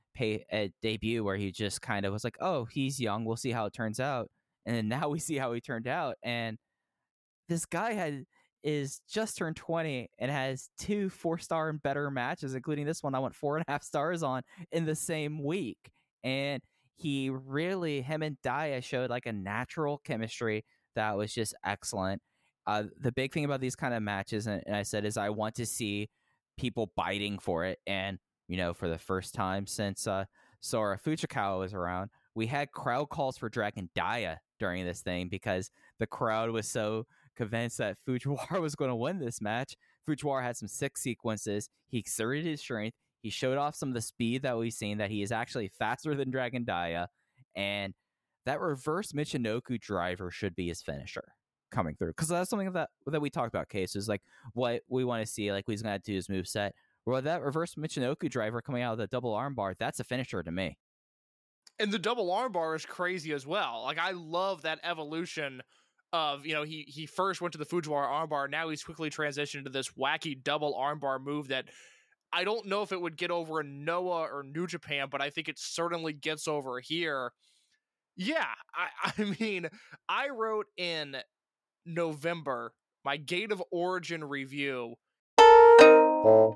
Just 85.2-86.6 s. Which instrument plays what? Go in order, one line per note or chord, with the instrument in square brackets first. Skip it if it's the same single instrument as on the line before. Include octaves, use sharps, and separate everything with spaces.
[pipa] A4 [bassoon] A#4
[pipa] C4 D#4
[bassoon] A2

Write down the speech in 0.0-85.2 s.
pay, uh, debut where he just kind of was like, "Oh, he's young. We'll see how it turns out." And now we see how he turned out, and this guy had is just turned 20 and has two four star and better matches, including this one I went four and a half stars on in the same week. And he really, him and Daya showed like a natural chemistry that was just excellent. Uh, the big thing about these kind of matches, and, and I said, is I want to see people biting for it. And you know, for the first time since uh, Sora Fuchikawa was around. We had crowd calls for Dragon Dia during this thing because the crowd was so convinced that Fujiwara was going to win this match. Fujiwara had some sick sequences. He exerted his strength. He showed off some of the speed that we've seen, that he is actually faster than Dragon Dia. And that reverse Michinoku driver should be his finisher coming through. Because that's something that that we talked about, Case, is like what we want to see, like he's going to do his move set. Well, that reverse Michinoku driver coming out of the double armbar, that's a finisher to me. And the double armbar is crazy as well. Like I love that evolution of you know he he first went to the Fujiwara armbar, now he's quickly transitioned to this wacky double armbar move that I don't know if it would get over in Noah or New Japan, but I think it certainly gets over here. Yeah, I, I mean, I wrote in November my Gate of Origin review